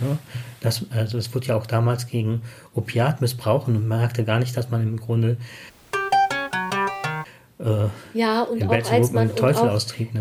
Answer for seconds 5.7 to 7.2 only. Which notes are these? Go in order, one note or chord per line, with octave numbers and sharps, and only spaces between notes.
G4
G5
C#4
F#3
G3
G4
D#3